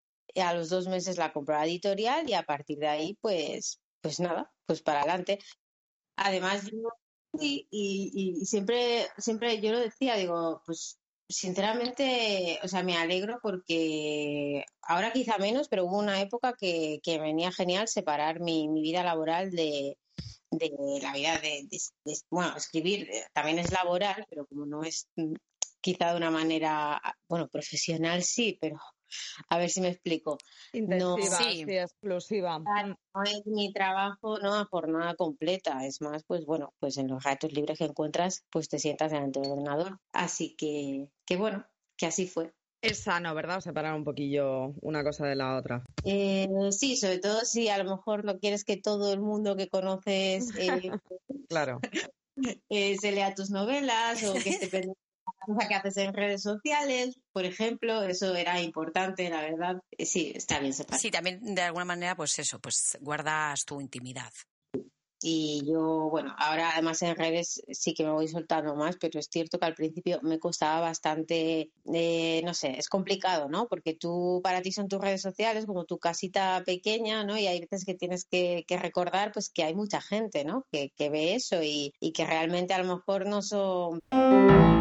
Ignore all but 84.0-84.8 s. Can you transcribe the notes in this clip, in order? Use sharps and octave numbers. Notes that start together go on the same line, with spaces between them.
C4
G3
A1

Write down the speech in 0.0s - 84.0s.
A los dos meses la compró la editorial y a partir de ahí, pues, pues nada, pues para adelante. Además, yo, y, y, siempre, siempre yo lo decía, digo, pues sinceramente, o sea, me alegro porque ahora quizá menos, pero hubo una época que, que venía genial separar mi, mi vida laboral de, de la vida de, bueno, escribir eh, también es laboral, pero como no es mm, quizá de una manera, bueno, profesional sí, pero a ver si me explico. no, sí. exclusiva. No es mi trabajo, no a jornada completa, es más, pues bueno, pues en los ratos libres que encuentras, pues te sientas delante del ordenador. Así que, que bueno, que así fue. Es sano, ¿verdad? Separar un poquillo una cosa de la otra. Eh, sí, sobre todo si a lo mejor no quieres que todo el mundo que conoces eh, claro. Eh, se lea tus novelas o que esté pendiente cosa que haces en redes sociales, por ejemplo, eso era importante, la verdad. Sí, está bien separado. Sí, también de alguna manera, pues eso, pues guardas tu intimidad. Y yo, bueno, ahora además en redes sí que me voy soltando más, pero es cierto que al principio me costaba bastante, eh, no sé, es complicado, ¿no? Porque tú, para ti son tus redes sociales, como tu casita pequeña, ¿no? Y hay veces que tienes que, recordar, pues, que hay mucha gente, ¿no? Que, ve eso y, y, que realmente a lo mejor no son